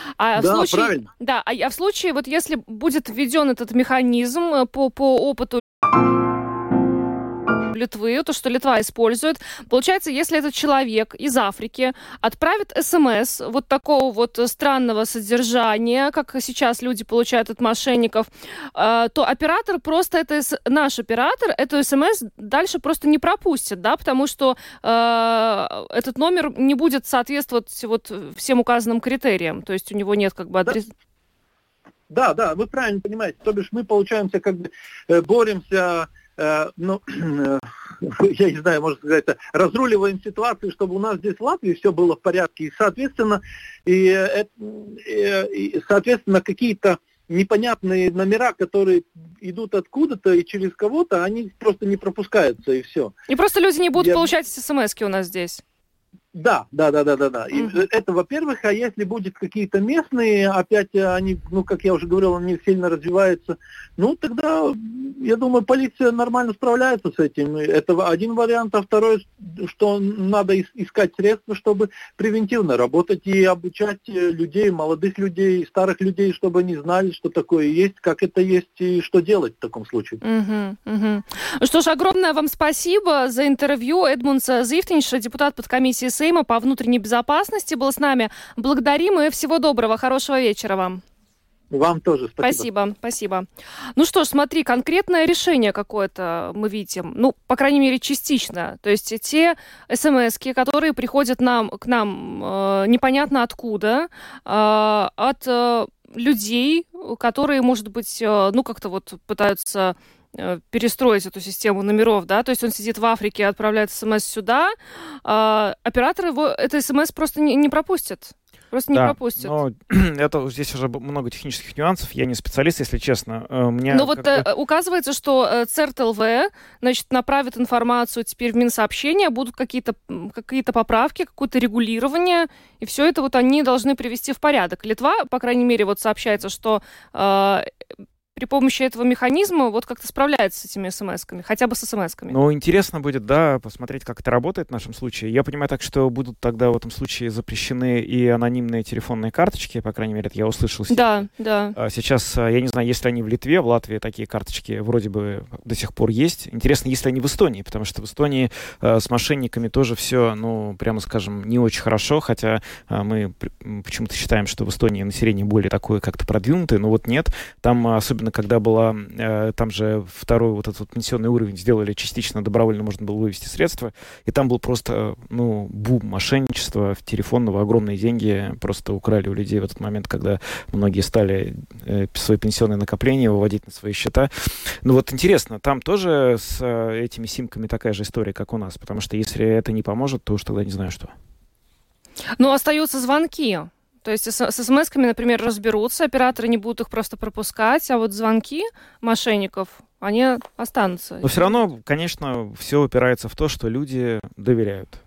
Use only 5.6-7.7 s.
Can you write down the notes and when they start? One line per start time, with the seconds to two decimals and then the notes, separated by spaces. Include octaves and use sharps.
5.83 D6
5.93 C2 A#2 F3 C4 C6 E6
6.71 C2 A#2 F3 C4
7.47 E1 E3 A3 E4 D6 F6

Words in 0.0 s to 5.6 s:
А да, в случае, правильно. Да, а, а в случае, вот если будет введен этот механизм э, по, по опыту